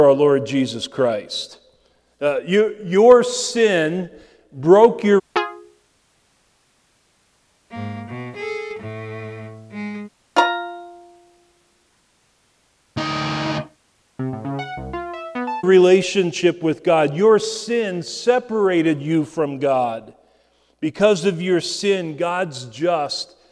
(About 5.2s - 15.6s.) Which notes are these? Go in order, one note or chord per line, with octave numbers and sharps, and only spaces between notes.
F4 G#4
G#2 A#3
B2
G#4 A4
A2 A3
G#3 G#4
F4 A#5
D2 D#4
C3
A2
C#3
F#5
C2
F4
E5
B3
A5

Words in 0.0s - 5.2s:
our Lord Jesus Christ. Uh, you, your sin broke your